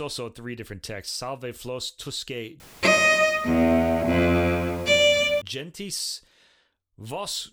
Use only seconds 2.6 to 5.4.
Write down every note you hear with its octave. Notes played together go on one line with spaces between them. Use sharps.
D#5
E2
F2
D5